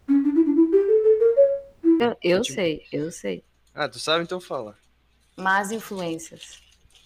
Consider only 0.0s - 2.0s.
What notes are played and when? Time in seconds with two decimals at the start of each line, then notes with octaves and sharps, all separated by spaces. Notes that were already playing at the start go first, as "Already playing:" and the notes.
0.08 C#4
0.24 D4
0.35 E4
0.46 D4
0.56 E4
0.72 G4
0.88 A4
1.04 A4
1.20 A#4
1.36 C#5
1.84 E4